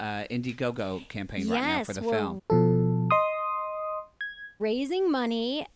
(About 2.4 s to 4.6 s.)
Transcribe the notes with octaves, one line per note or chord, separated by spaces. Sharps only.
B2 F3 A4
D#5 C6 D#6
G#6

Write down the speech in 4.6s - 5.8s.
raising money.